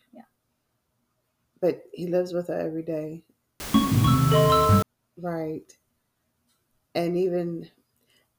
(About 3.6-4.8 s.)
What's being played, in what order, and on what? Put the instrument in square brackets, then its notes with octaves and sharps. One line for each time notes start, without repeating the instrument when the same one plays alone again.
[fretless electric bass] A3 C#4 [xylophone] C#6
[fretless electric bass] G#1 B2 D#3
[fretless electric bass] D#2 C3 [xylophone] C#6 E6
[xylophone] A4 D#5 C6
C6 E6
[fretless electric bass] G2 G3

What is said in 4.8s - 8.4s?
Right. And even